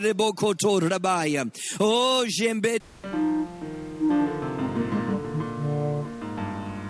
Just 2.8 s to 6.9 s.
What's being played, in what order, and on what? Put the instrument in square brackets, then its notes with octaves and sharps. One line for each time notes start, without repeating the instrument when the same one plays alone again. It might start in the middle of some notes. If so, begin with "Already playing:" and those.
[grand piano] G3
[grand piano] F3 [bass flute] D#4
[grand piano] D#3
[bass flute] D#4
[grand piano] F3 [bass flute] D4
[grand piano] D#3
D3
C3
[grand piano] G#2 [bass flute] C4
[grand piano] A#2 [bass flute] A#3
[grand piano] A#2 [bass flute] G#3
[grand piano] D3 [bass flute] G3
[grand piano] A#2
[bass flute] D#3
[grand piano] A#2
[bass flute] D3
[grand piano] A#2
G#2
G2
G#2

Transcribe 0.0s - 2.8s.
de boko to rabaya oh jembe